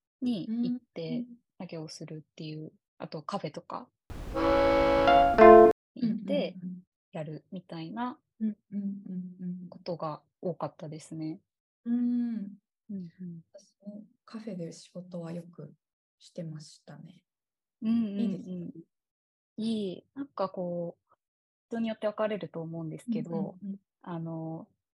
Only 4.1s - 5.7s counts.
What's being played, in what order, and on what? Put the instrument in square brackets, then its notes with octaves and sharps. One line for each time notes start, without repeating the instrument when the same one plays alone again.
[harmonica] E3 C#4
[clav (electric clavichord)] F5
A3 F4